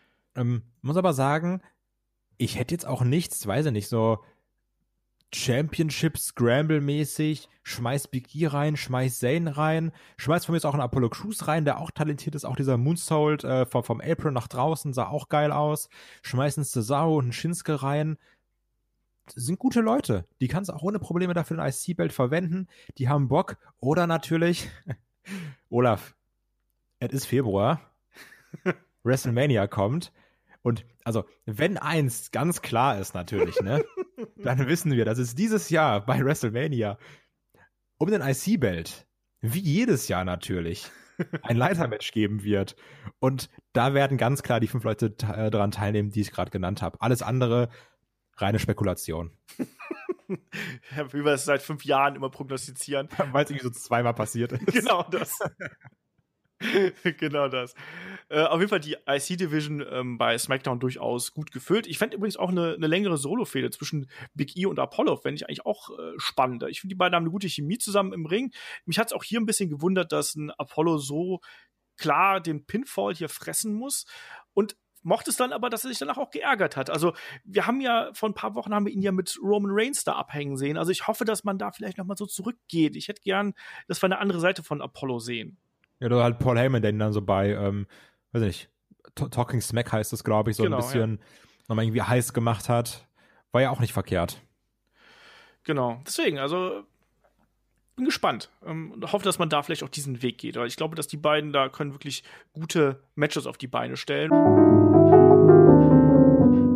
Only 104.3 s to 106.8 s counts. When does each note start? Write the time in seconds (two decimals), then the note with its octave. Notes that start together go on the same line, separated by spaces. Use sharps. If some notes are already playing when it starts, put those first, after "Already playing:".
Already playing: E3 D4 E4
104.45 G#2 F#4
104.57 D#4 F4
104.70 G#2
104.93 D#3 E4 F#4
105.12 F#4 G#4
105.18 C3
105.30 F#4 G#4
105.42 D#3
105.48 F4 G4
105.67 D#2 C4 D4
105.91 D3 C4
106.09 C#4
106.15 F3 C4
106.40 G2 B3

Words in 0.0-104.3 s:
Ähm, muss aber sagen, ich hätte jetzt auch nichts, weiß ich nicht, so Championship Scramble mäßig, schmeiß Big E rein, schmeiß Zane rein, schmeiß von mir jetzt auch einen Apollo Crews rein, der auch talentiert ist, auch dieser Moonsault äh, vom, vom April nach draußen sah auch geil aus, schmeiß einen Cesaro und einen Shinsuke rein, sind gute Leute. Die kannst du auch ohne Probleme dafür ein IC-Belt verwenden. Die haben Bock. Oder natürlich, Olaf, es ist Februar. WrestleMania kommt. Und also, wenn eins ganz klar ist natürlich, ne, dann wissen wir, dass es dieses Jahr bei WrestleMania um den IC-Belt, wie jedes Jahr natürlich, ein Leitermatch geben wird. Und da werden ganz klar die fünf Leute äh, daran teilnehmen, die ich gerade genannt habe. Alles andere reine Spekulation. wie wir es seit fünf Jahren immer prognostizieren. Weil es irgendwie so zweimal passiert ist. Genau das. genau das. Äh, auf jeden Fall die IC-Division ähm, bei SmackDown durchaus gut gefüllt. Ich fände übrigens auch eine, eine längere Solo-Fehde zwischen Big E und Apollo, fände ich eigentlich auch äh, spannender. Ich finde, die beiden haben eine gute Chemie zusammen im Ring. Mich hat es auch hier ein bisschen gewundert, dass ein Apollo so klar den Pinfall hier fressen muss. Und mochte es dann aber, dass er sich danach auch geärgert hat. Also wir haben ja vor ein paar Wochen haben wir ihn ja mit Roman Reigns da abhängen sehen. Also ich hoffe, dass man da vielleicht noch mal so zurückgeht. Ich hätte gern, dass wir eine andere Seite von Apollo sehen. Ja, oder halt Paul Heyman, der ihn dann so bei, ähm, weiß nicht, Talking Smack heißt das, glaube ich, so genau, ein bisschen ja. nochmal irgendwie heiß gemacht hat. War ja auch nicht verkehrt. Genau. Deswegen, also bin gespannt ähm, und hoffe, dass man da vielleicht auch diesen Weg geht. Weil ich glaube, dass die beiden da können wirklich gute Matches auf die Beine stellen